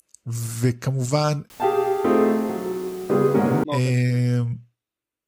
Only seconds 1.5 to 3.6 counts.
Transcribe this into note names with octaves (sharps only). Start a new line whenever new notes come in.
G4 G#4 F5 G5 A5
A3 C4 D#4 F4 G#4
F#3
C#3 G3 B3 F4 G4 G#4
G#2 D3 A#3 B3 C#4
C3 D#3